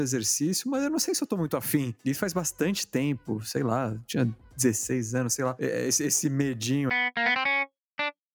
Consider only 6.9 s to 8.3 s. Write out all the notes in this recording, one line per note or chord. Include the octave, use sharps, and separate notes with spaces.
B3
A#3
B3
C4
C#4
D4